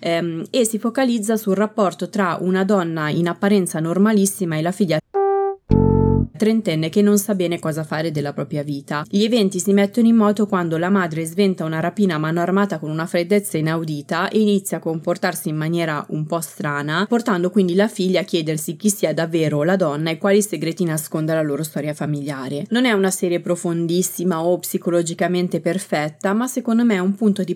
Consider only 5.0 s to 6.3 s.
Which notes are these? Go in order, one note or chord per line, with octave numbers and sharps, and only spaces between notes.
G4
F#1 A4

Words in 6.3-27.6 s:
trentenne che non non sa bene cosa fare della propria vita. Gli eventi si mettono in moto quando la madre sventa una rapina a mano armata con una freddezza inaudita e inizia a comportarsi in maniera un po' strana, portando quindi la figlia a chiedersi chi sia davvero la donna e quali segreti nasconda la loro storia familiare. Non è una serie profondissima o psicologicamente perfetta, ma secondo me è un punto di